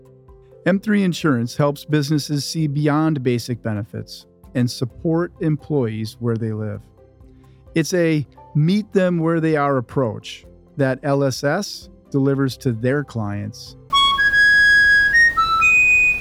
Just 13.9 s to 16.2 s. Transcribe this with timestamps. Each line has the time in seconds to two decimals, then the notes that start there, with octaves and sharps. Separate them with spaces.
13.93 C#6
14.18 G#6
14.32 G#6
15.13 A#6
15.37 E6
15.61 D#7